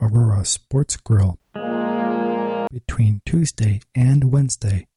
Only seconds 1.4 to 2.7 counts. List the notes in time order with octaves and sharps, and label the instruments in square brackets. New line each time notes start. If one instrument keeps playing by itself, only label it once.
[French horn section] A#2 F3 A#3 [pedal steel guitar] G#3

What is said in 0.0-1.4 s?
Aurora Sports Grill